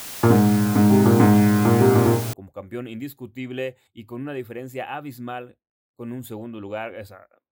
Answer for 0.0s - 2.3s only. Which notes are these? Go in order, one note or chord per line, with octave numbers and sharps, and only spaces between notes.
A#2
G#2
G#2
C3
A#2
G#2
A#2
C3
A#2
A#2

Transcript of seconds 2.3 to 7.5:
como campeón indiscutible y con una diferencia abismal con un segundo lugar, esa